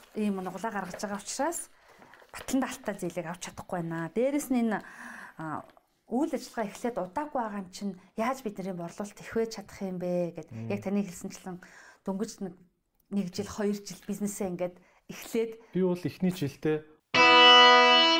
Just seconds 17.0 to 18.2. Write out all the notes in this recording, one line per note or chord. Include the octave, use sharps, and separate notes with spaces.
B3 E4